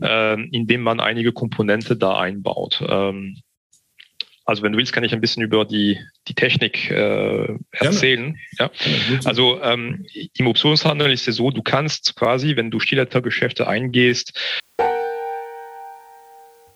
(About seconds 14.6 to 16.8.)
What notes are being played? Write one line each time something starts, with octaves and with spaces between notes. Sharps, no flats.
A#4 F#5 G5 A5